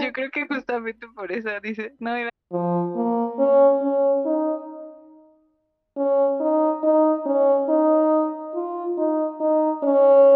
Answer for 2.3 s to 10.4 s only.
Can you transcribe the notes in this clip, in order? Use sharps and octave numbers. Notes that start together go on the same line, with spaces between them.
F3
A#3
C#4
C#4
D#4
C#4
D#4
D#4
C#4
D#4
F4
D#4
D#4
C#4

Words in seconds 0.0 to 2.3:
yo creo que justamente por eso dice, no, el